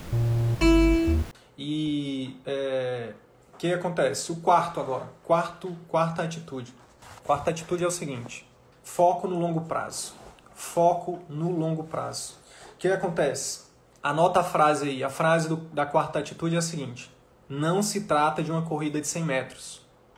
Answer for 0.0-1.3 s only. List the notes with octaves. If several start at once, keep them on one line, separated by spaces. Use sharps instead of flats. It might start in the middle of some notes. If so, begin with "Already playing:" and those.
A#2
G1 E4
D#2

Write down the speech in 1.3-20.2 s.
E é, o que acontece? O quarto agora. Quarto, quarta atitude. Quarta atitude é o seguinte: foco no longo prazo. Foco no longo prazo. O que acontece? Anota a frase aí. A frase do, da quarta atitude é a seguinte: não se trata de uma corrida de 100 metros.